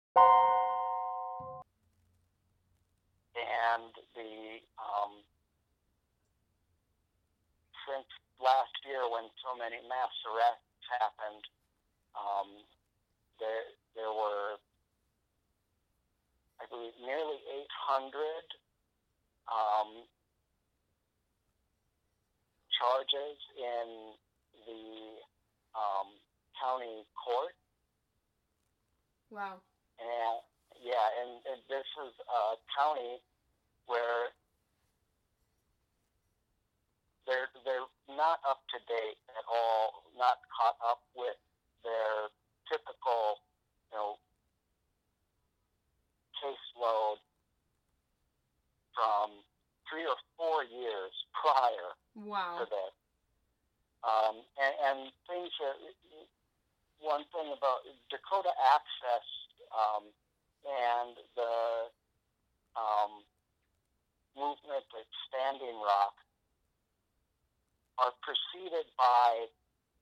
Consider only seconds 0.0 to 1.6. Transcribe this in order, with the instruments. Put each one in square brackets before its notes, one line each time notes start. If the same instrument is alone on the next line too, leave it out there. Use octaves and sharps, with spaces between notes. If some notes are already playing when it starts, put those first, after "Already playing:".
[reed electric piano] C5 F#5 A#5 C6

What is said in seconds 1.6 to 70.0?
and the um, since last year when so many mass arrests happened, um, there there were I believe nearly 800 um, charges in the um, county court. Wow. And yeah, and, and this is a county where they're they're not up to date at all, not caught up with their typical, you know, caseload from three or four years prior Wow. to this. Um, and, and things that, one thing about Dakota Access um, and the um, movement at Standing Rock are preceded by